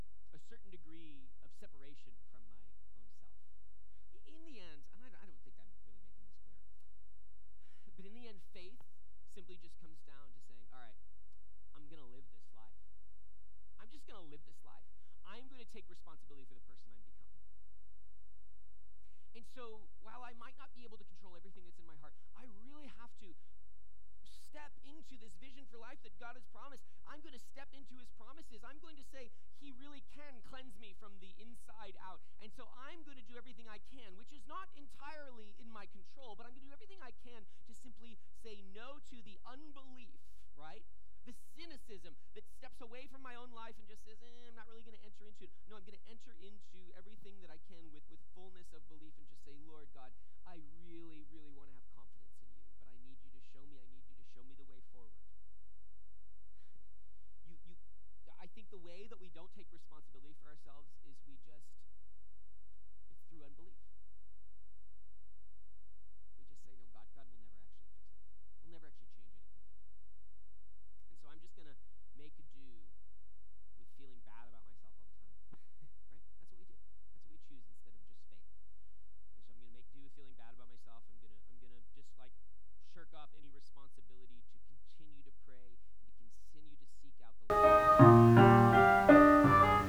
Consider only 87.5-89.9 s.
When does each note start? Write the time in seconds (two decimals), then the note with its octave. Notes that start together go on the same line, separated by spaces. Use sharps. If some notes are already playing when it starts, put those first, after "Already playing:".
Already playing: G#4 D#5
87.63 D#4
87.99 A#2
88.37 G3
88.72 G4 F5
89.09 D4 D#5
89.44 G2 D5
89.62 G#4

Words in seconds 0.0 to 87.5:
a certain degree of separation from my own self. In the end, and I, I don't think I'm really making this clear, but in the end, faith simply just comes down to saying, all right, I'm going to live this life. I'm just going to live this life. I'm going to take responsibility for the person I'm becoming. And so, while I might not be able to control everything that's in my heart, I really have to step into this vision for life that God has promised. I'm going to step into his promises. I'm going to say, He really can cleanse me from the inside out. And so I'm going to do everything I can, which is not entirely in my control, but I'm going to do everything I can to simply say no to the unbelief, right? The cynicism that steps away from my own life and just says, eh, I'm not really going to enter into it. No, I'm going to enter into everything that I can with, with fullness of belief and just say, Lord God, I really, really want to have confidence in you, but I need you to show me, I need you to show me the way forward. you, you, I think the way that we don't take responsibility for ourselves is we just, it's through unbelief. We just say, no, God, God will never actually fix anything. He'll never actually change anything in me. And so I'm just going to make do with feeling bad about myself all the time. right? That's what we do. That's what we choose instead of just faith. So I'm going to make do with feeling bad about myself. I'm going to I'm going to just like shirk off any responsibility to continue to pray and to continue to seek out the